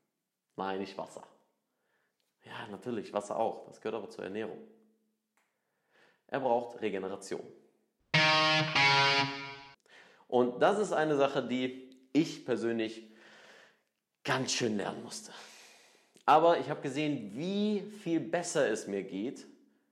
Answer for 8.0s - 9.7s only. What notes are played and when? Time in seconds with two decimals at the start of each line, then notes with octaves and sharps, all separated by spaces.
8.15 D#3
8.76 C#3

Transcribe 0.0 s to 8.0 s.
nein, nicht Wasser. Ja, natürlich, Wasser auch, das gehört aber zur Ernährung. Er braucht Regeneration.